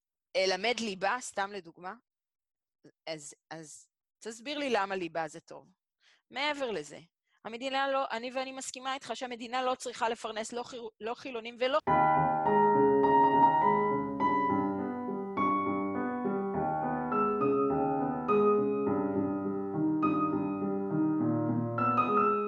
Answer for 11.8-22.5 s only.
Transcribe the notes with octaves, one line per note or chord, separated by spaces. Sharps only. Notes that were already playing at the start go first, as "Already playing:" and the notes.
D#2 B5
D#2
G#3 A#5
C#3
D#2 A#5
A#5
D#2
A#5
G#3 B5
C#3
G2 B5
G2
B3
G3
G2 C#6
G2
B3
G3
D#2
B3
G#3 E6
C#3 D#6
D#2
B3
G#3 D#6
C#3
G2
G2
G3
D#3
G2 D#6
G2
G3
D#3
A#2
A#2
B3 E6
D#6
G#3
E6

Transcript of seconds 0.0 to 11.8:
אלמד ליבה, סתם לדוגמה? אז, אז תסביר לי למה ליבה זה טוב. מעבר לזה, המדינה לא, אני ואני מסכימה איתך שהמדינה לא צריכה לפרנס לא, חיר, לא חילונים ולא